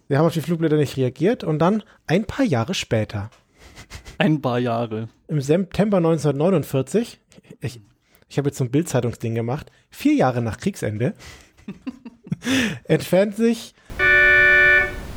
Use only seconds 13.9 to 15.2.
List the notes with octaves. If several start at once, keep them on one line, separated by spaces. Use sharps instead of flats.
F#4 D5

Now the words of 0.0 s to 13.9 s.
Sie haben auf die Flugblätter nicht reagiert und dann ein paar Jahre später, Ein paar Jahre. im September 1949, ich, ich habe jetzt so ein Bildzeitungsding gemacht, vier Jahre nach Kriegsende, entfernt sich